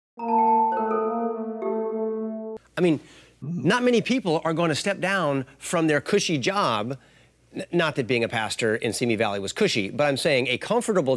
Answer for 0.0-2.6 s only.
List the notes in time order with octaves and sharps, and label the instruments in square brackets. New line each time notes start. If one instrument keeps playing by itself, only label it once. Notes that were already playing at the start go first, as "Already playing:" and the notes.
[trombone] A#3 [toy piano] A#5
[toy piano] A5
G5
A5
C5
[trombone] A3 [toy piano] A#4
[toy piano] A4
[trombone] A#3
A3
[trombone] A3 [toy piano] G4
[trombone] A3